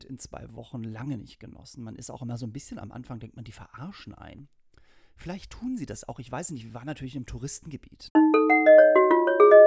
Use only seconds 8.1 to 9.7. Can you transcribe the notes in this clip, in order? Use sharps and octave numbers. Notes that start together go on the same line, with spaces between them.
D#4
A4
F#5
D#5
C#5
F#4
F4
C#5
G#4
D#5